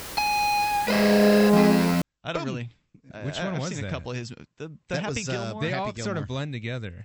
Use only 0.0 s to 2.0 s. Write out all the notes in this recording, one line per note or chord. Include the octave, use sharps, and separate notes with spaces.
G#5
G#3 B4 C5 D#5
F3 C4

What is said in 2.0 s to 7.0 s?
I don't Boom. really. Which one I've was seen that? a couple of his. The, the That Happy was, uh, Gilmore. They Happy all sort of blend together.